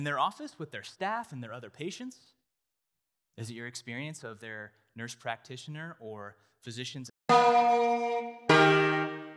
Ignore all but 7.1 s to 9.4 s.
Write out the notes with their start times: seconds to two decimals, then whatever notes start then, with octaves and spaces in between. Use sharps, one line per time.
7.29 A#3
8.49 D#3 G4 A#4